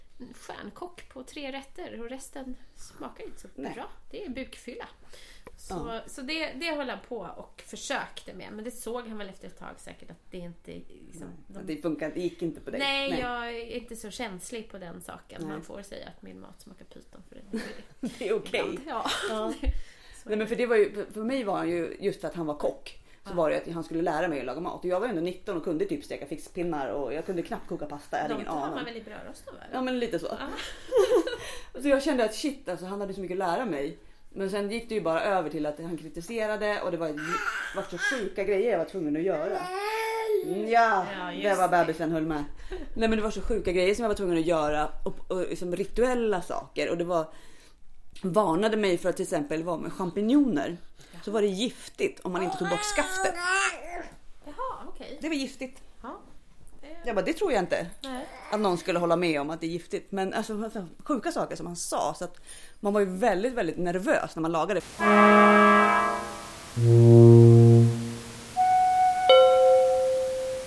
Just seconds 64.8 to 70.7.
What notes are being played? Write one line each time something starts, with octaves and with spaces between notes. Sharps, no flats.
A#2 G#3 E4
A#2
F#5
C5